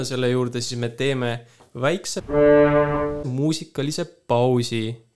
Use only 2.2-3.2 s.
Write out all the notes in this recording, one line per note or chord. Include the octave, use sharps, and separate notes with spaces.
D3